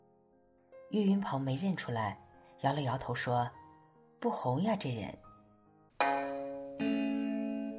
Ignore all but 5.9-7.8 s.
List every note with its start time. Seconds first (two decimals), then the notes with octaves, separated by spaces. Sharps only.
6.00 C#3
6.80 A3 C#4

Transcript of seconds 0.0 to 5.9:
岳云鹏没认出来，摇了摇头说：“不红呀，这人。”